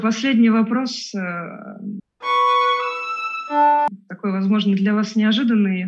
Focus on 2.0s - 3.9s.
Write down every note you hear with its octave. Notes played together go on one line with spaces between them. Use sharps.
B4 C#6
E6
D4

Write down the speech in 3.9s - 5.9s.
такой, возможно, для вас неожиданный.